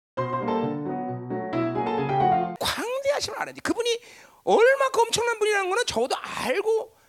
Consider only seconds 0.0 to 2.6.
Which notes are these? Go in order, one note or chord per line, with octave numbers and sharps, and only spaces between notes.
B2 C5 C6
C5 C6
G3 A#3
A4 A5
D3
F#3 B3
B2
F#3 A3
B2 E4 E5
F#3 A#3 G#4 G#5
A4 A5
C#3 G#4 G#5
G4 G5
F3 A3 F#4 F#5
F4 F5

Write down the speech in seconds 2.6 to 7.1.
광대하심을 알아야지. 그분이 얼마큼 엄청난 분이라는 거는 적어도 알고